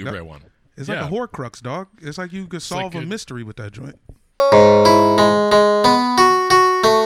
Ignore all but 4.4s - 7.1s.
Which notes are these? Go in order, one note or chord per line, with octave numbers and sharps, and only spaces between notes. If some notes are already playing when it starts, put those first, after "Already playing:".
Already playing: C#4
G#2
E4
G#3
G#3
B3
F#4
F#4
A3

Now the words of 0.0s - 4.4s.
the. Ubre one. It's Yeah. like a Horcrux, dog. It's like you could solve like a a- mystery with that joint.